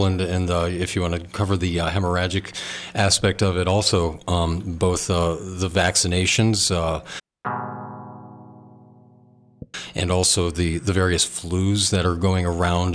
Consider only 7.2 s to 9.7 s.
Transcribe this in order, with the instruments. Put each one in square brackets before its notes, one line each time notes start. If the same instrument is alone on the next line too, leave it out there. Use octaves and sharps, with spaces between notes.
[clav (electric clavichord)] G#2 B2 D#3 G3 G#3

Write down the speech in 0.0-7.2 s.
and, and uh, if you want to cover the uh, hemorrhagic aspect of it, also um, both uh, the vaccinations uh,